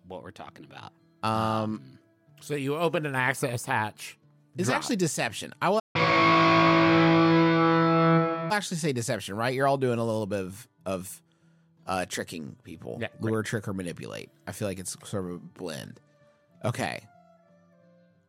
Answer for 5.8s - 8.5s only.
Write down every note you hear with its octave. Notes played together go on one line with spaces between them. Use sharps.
E3 C#5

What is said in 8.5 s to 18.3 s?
actually say deception, right? You're all doing a little bit of of uh, tricking people, Yeah, great. lure, trick, or manipulate. I feel like it's sort of a blend. Okay.